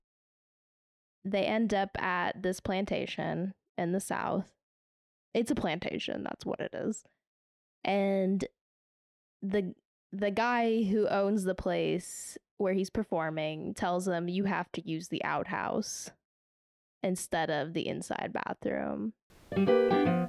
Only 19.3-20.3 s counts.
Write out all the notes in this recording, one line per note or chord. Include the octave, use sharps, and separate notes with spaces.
G3 D5
A#3 G4 B4 G5
B3 D4 E4 G4 G5
F3 B3